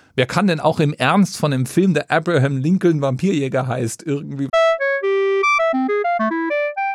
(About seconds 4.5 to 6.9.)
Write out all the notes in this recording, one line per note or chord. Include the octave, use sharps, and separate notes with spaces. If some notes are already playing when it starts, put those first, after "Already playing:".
E5
C#5
G4
D6
E5
C4
G#4
F5
A3
E4
D5
G5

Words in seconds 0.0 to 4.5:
Wer kann denn auch im Ernst von einem Film, der Abraham Lincoln Vampirjäger heißt, irgendwie